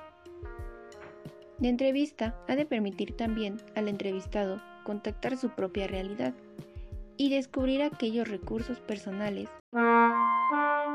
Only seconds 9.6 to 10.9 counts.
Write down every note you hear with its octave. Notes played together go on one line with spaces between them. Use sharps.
A#3
C6
D4